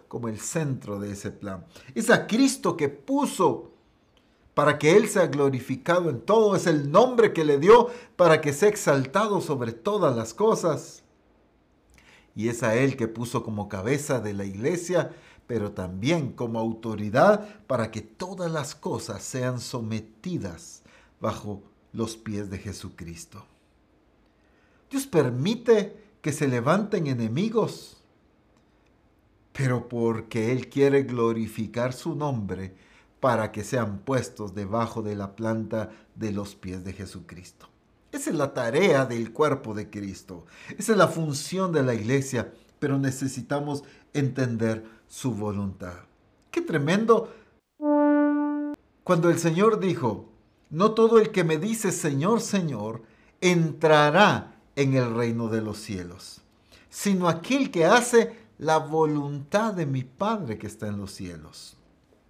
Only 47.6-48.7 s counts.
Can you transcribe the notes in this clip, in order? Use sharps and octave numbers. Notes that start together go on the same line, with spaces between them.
D4